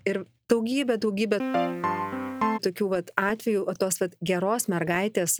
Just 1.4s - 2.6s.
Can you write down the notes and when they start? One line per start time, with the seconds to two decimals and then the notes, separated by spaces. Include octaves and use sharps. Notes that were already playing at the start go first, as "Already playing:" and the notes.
Already playing: C4
1.54 F3 D5 F5
1.83 G2 A5 C6
2.12 C4
2.41 A3 A5 C6